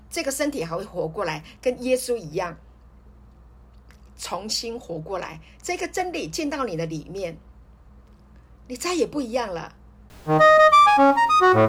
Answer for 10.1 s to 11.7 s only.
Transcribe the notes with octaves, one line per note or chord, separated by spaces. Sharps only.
D#3
D#5
D#5
D6
G#5
C#4
A#5
D#6
F#4
A2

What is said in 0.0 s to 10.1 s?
这个身体还会活过来，跟耶稣一样，重新活过来。这个真理进到你的里面，你再也不一样了，